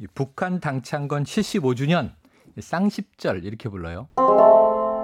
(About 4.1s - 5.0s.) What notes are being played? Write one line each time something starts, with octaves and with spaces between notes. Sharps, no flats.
C4
G#3
A3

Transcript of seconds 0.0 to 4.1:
북한 당창건 75주년 쌍십절 이렇게 불러요.